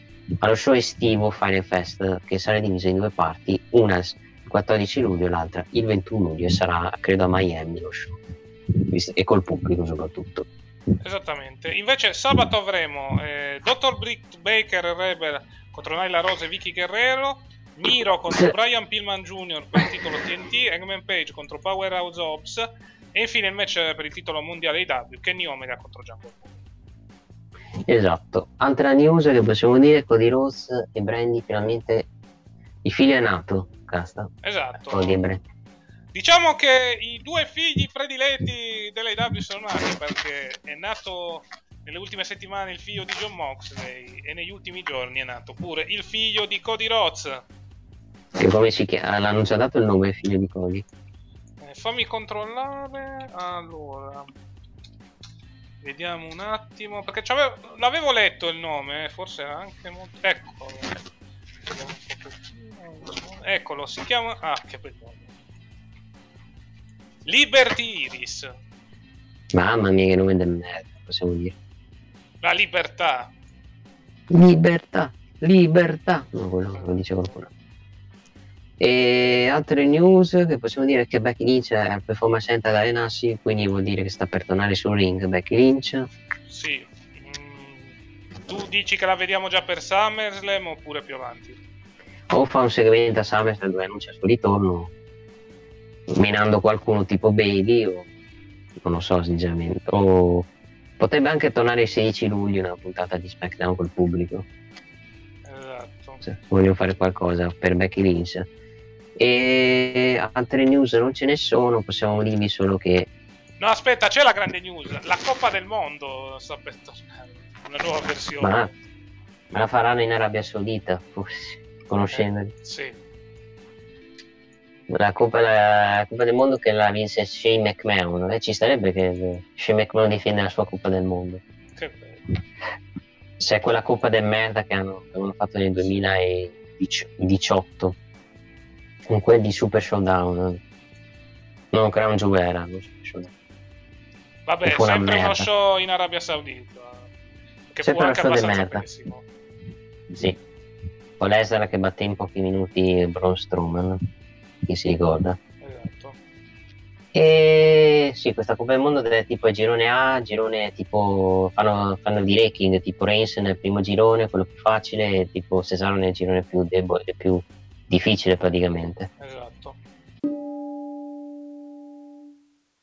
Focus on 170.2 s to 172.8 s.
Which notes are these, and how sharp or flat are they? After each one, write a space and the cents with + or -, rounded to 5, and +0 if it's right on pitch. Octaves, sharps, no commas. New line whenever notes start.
D4 -20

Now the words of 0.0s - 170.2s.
allo show estivo Fire Fest che sarà diviso in due parti una il 14 luglio e l'altra il 21 luglio e sarà credo a Miami lo show e col pubblico soprattutto Esattamente. Invece sabato avremo eh, Dr. Britt Baker Rebel contro Nyla Rose e Vicky Guerrero, Miro contro Brian Pillman Jr. per il titolo TNT, Hangman Page contro Powerhouse Ops e infine il match per il titolo mondiale AW, Kenny Omega contro Jungle Boy. Esatto. Altra news che possiamo dire, Cody Rose e Brandy finalmente il figlio è nato, casta. Esatto. Cody Brandy. Diciamo che i due figli prediletti dell'AW sono nati perché è nato nelle ultime settimane il figlio di John Moxley e negli ultimi giorni è nato pure il figlio di Cody Rhodes. Che come si chiama? L'hanno già dato il nome figlio di Cody. Eh, fammi controllare. Allora. Vediamo un attimo. Perché l'avevo letto il nome, eh, forse era anche molto. Eccolo. Eccolo, si chiama. Ah, che bel nome. Liberty Iris. Mamma mia che nome del merda, possiamo dire. La libertà. Libertà, libertà. No, quello lo dice qualcuno. E altre news che possiamo dire è che Becky Lynch è al performance center ad allenarsi, quindi vuol dire che sta per tornare sul ring Becky Lynch. Sì. Mm, tu dici che la vediamo già per SummerSlam oppure più avanti? O fa un segmento a SummerSlam dove annuncia il suo ritorno, minando qualcuno tipo Bailey, o non lo so sinceramente. O potrebbe anche tornare il 16 luglio una puntata di SmackDown col pubblico. Esatto. se vogliono fare qualcosa per Becky Lynch. E altre news non ce ne sono, possiamo dirvi solo che No, aspetta, c'è la grande news. La Coppa del Mondo sta per tornare. Una nuova versione. Ma, ma la faranno in Arabia Saudita, forse, conoscendoli. Sì. La Coppa, la Coppa del Mondo che la vinse Shane McMahon. Eh, ci starebbe che Shane McMahon difenda la sua Coppa del Mondo. Che bello. Se è quella Coppa del merda che hanno, che hanno fatto nel 2018 con quel di Super Showdown. Non Crown Jewel era. Vabbè, Fu sempre uno show in Arabia Saudita. Che fu Sempre uno anche merda. bellissimo. Sì. Con Lesnar che batté in pochi minuti Braun Strowman, chi si ricorda. Esatto. E sì, questa Coppa del Mondo è tipo girone A, girone tipo fanno, fanno di ranking, tipo Reigns nel primo girone, quello più facile, e tipo Cesaro nel girone più debole, più difficile praticamente. Esatto.